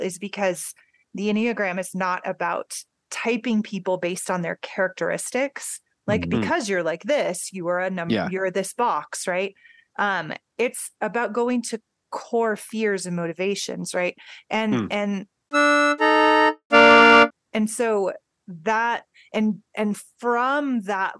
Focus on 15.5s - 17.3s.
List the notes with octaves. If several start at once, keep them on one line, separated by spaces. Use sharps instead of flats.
D4 E6
D#4 A4 A#5
A#3 D4 D5 F5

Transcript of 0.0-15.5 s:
is because the Enneagram is not about typing people based on their characteristics. Like Mhm. because you're like this, you are a number. Yeah. You're this box, right? Um, it's about going to core fears and motivations, right? And Mm. and